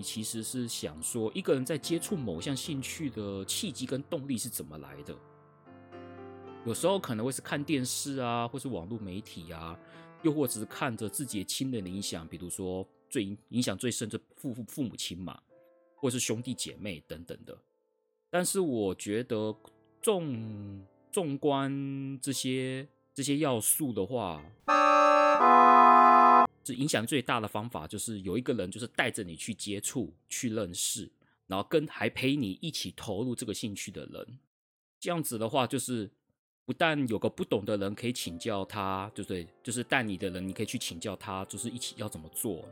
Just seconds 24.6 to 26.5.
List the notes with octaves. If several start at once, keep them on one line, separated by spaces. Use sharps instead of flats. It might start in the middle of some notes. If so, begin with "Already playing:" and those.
D4 C#5 D5 G5 D#6 E6
B3 F4 G#4 B4 E5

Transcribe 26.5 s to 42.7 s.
这影响最大的方法就是有一个人，就是带着你去接触、去认识，然后跟还陪你一起投入这个兴趣的人。这样子的话，就是不但有个不懂的人可以请教他，对不对？就是带你的人，你可以去请教他，就是一起要怎么做。